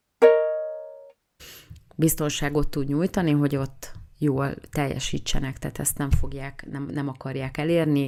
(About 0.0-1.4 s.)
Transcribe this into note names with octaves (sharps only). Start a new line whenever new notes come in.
A#4 C#5 D#5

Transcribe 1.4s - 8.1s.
biztonságot tud nyújtani, hogy ott jól teljesítsenek, tehát ezt nem fogják, nem, nem akarják elérni,